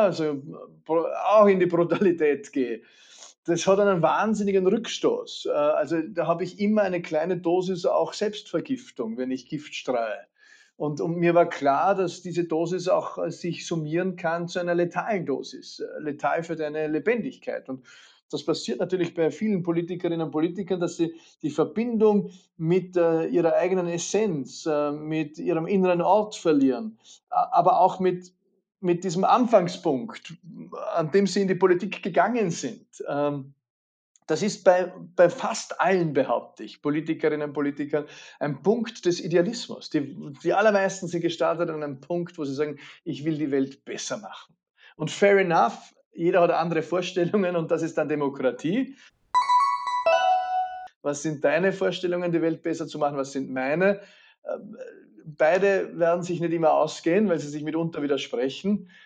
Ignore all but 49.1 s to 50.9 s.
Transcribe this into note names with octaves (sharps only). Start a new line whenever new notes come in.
B5
C#6
B5
C#6
B5
E5
F#5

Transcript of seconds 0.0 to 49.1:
also auch in die Brutalität gehe, das hat einen wahnsinnigen Rückstoß. Äh, also da habe ich immer eine kleine Dosis auch Selbstvergiftung, wenn ich Gift streue. Und, und, mir war klar, dass diese Dosis auch äh, sich summieren kann zu einer letalen Dosis, äh, letal für deine Lebendigkeit. Und das passiert natürlich bei vielen Politikerinnen und Politikern, dass sie die Verbindung mit äh, ihrer eigenen Essenz, äh, mit ihrem inneren Ort verlieren, aber auch mit, mit diesem Anfangspunkt, an dem sie in die Politik gegangen sind. Ähm, das ist bei, bei fast allen, behaupte ich, Politikerinnen und Politikern, ein Punkt des Idealismus. Die, die allermeisten sind gestartet an einem Punkt, wo sie sagen, ich will die Welt besser machen. Und fair enough, jeder hat andere Vorstellungen und das ist dann Demokratie.